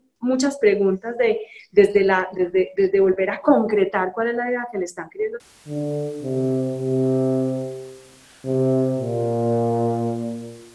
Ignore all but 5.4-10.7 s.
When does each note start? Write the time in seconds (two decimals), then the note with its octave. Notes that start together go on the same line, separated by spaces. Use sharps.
5.68 D3
6.23 C3
6.78 C3
8.46 C3
9.00 A#2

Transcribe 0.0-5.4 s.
muchas preguntas de, desde, la, desde, desde volver a concretar cuál es la idea que le están queriendo